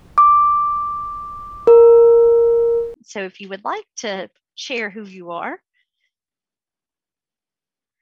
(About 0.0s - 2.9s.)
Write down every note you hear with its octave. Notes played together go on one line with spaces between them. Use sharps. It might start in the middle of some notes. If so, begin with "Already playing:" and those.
D6
A#4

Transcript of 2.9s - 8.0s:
So if you would like to share who you are.